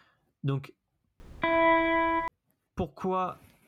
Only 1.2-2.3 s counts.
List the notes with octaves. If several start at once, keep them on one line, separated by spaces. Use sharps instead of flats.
E4